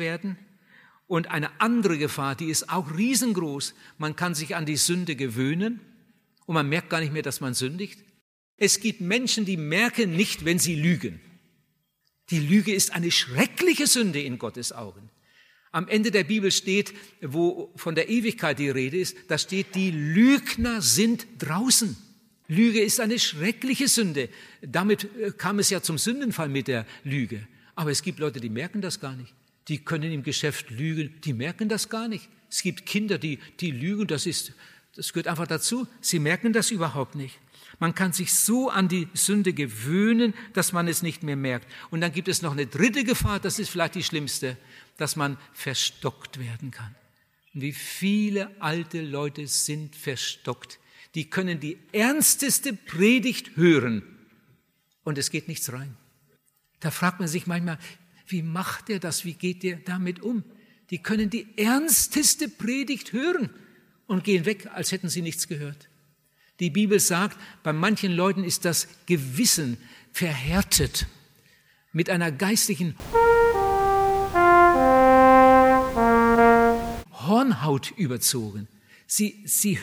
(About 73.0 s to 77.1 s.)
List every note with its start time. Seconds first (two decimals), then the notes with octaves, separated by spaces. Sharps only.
73.14 A#4
73.54 G4
74.34 F4
74.75 C4
75.96 A#3
76.37 A#3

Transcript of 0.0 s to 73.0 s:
werden. Und eine andere Gefahr, die ist auch riesengroß. Man kann sich an die Sünde gewöhnen und man merkt gar nicht mehr, dass man sündigt. Es gibt Menschen, die merken nicht, wenn sie lügen. Die Lüge ist eine schreckliche Sünde in Gottes Augen. Am Ende der Bibel steht, wo von der Ewigkeit die Rede ist, da steht, die Lügner sind draußen. Lüge ist eine schreckliche Sünde. Damit äh, kam es ja zum Sündenfall mit der Lüge. Aber es gibt Leute, die merken das gar nicht. Die können im Geschäft lügen, die merken das gar nicht. Es gibt Kinder, die, die lügen, das ist, das gehört einfach dazu. Sie merken das überhaupt nicht. Man kann sich so an die Sünde gewöhnen, dass man es nicht mehr merkt. Und dann gibt es noch eine dritte Gefahr, das ist vielleicht die schlimmste, dass man verstockt werden kann. Wie viele alte Leute sind verstockt. Die können die ernsteste Predigt hören und es geht nichts rein. Da fragt man sich manchmal, wie macht er das? Wie geht er damit um? Die können die ernsteste Predigt hören und gehen weg, als hätten sie nichts gehört. Die Bibel sagt, bei manchen Leuten ist das Gewissen verhärtet, mit einer geistlichen